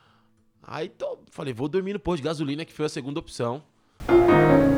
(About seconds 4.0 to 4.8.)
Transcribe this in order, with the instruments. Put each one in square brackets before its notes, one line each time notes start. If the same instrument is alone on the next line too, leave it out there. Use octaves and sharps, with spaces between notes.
[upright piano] A#1 F4
G#2 D#3 D#4
F1 C#4